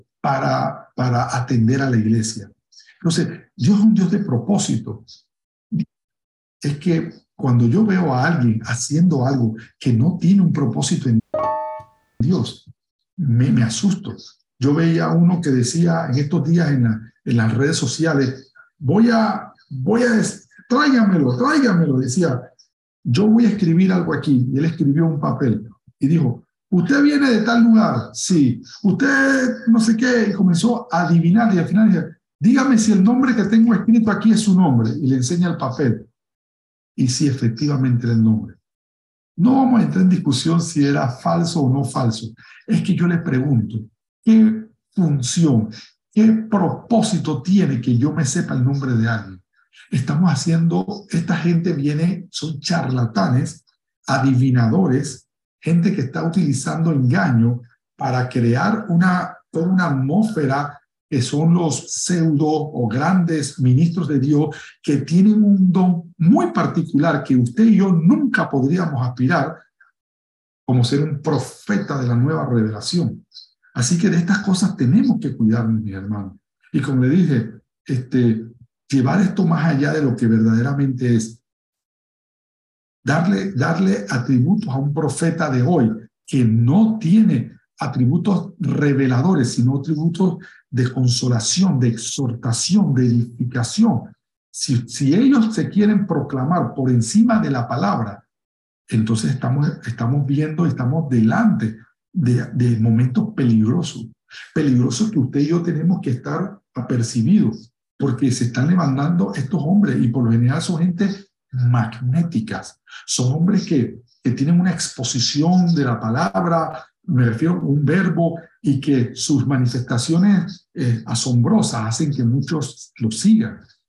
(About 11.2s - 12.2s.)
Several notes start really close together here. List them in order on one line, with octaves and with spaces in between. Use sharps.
D#5 C#6 A5